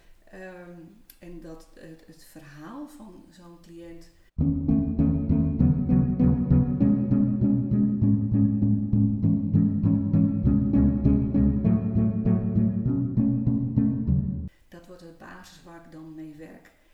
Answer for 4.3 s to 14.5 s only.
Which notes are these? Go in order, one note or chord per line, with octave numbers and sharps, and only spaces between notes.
E2 D#3 A3 C#4
E2 D#3 A3 C#4
E2 D#3 A3 C#4
E2 D#3 A3 C#4
D#2 C#3 F#3 B3
D#2 C#3 F#3 B3
D#2 C#3 F#3 B3
D#2 C#3 F#3 B3
B2 G#3 C#4
B2 G#3 C#4
B2 G#3 C#4
B2 G#3 C#4
A2 G#3 C#4
A2 G#3 C#4
A2 G#3 C#4
A2 G#3 C#4
G#2 E3 G#3 C#4
G#2 E3 G#3 C#4
G#2 E3 G#3 C#4
G#2 E3 G#3 C#4
C#2 B2 G#3 C#4
C#2 B2 G#3 C#4
C#2 B2 G#3 C#4
C#2 B2 G#3 C#4
A2 F#3 A3
A2 F#3 A3
A2 F#3 A3
A2 F#3 A3
B2 A3 C#4
B2 A3 C#4
B2 A3 C#4
B2 A3 C#4
D#2 C#3 F#3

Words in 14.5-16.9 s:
dat wordt de basis waar ik dan mee werk.